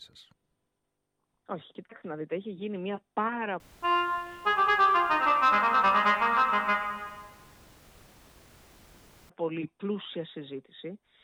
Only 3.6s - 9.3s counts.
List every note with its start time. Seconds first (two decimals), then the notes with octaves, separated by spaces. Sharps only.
3.83 F4
4.46 G#4
4.57 G4
4.68 G#4
4.79 G4
4.94 F4
5.10 D#4
5.20 C4
5.26 D4
5.42 C4
5.52 G#3
5.62 A#3
5.73 C4
5.83 G3
5.94 G#3
6.05 G#3
6.21 A#3
6.37 C4
6.52 G#3
6.68 G#3